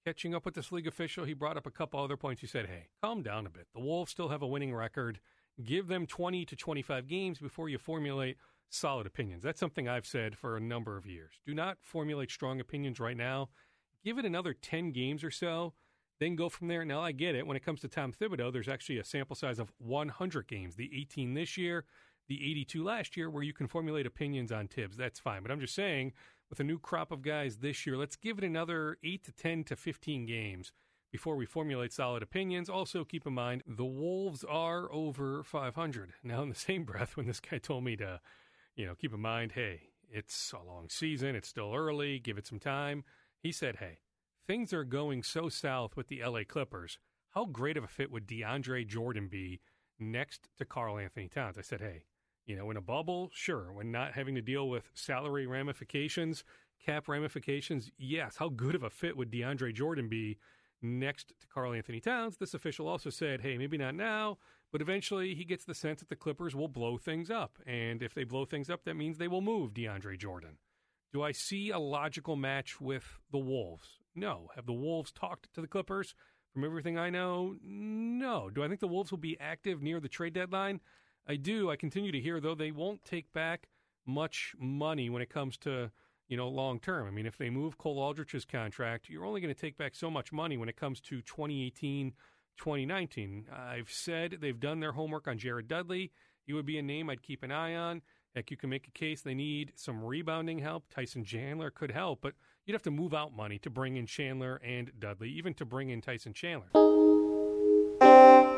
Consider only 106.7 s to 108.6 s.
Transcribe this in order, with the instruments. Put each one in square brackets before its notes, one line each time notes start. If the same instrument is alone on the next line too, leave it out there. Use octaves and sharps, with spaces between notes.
[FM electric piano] D#4 G#4
[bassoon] C4 [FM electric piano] D4 G4 C5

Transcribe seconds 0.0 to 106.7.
Catching up with this league official, he brought up a couple other points. He said, hey, calm down a bit. The Wolves still have a winning record. Give them 20 to 25 games before you formulate solid opinions. That's something I've said for a number of years. Do not formulate strong opinions right now. Give it another 10 games or so, then go from there. Now, I get it. When it comes to Tom Thibodeau, there's actually a sample size of 100 games, the 18 this year, the 82 last year, where you can formulate opinions on Thibs. That's fine. But I'm just saying, with a new crop of guys this year, let's give it another 8 to 10 to 15 games before we formulate solid opinions. Also, keep in mind the Wolves are over 500. Now, in the same breath, when this guy told me to you know, keep in mind, hey, it's a long season, it's still early, give it some time. He said, hey, things are going so south with the LA Clippers. How great of a fit would DeAndre Jordan be next to Karl-Anthony Towns? I said, hey, you know, in a bubble, sure. When not having to deal with salary ramifications, cap ramifications, yes. How good of a fit would DeAndre Jordan be next to Karl-Anthony Towns? This official also said, hey, maybe not now, but eventually, he gets the sense that the Clippers will blow things up. And if they blow things up, that means they will move DeAndre Jordan. Do I see a logical match with the Wolves? No. Have the Wolves talked to the Clippers? From everything I know, no. Do I think the Wolves will be active near the trade deadline? I do. I continue to hear, though, they won't take back much money when it comes to, you know, long term. I mean, if they move Cole Aldrich's contract, you're only going to take back so much money when it comes to 2018 2019. I've said they've done their homework on Jared Dudley. He would be a name I'd keep an eye on. Heck, you can make a case they need some rebounding help. Tyson Chandler could help, but you'd have to move out money to bring in Chandler and Dudley, even to bring in Tyson Chandler.